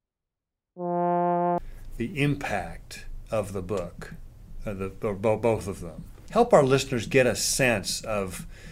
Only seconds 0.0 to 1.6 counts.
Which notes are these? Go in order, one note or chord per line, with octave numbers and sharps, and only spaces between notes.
F3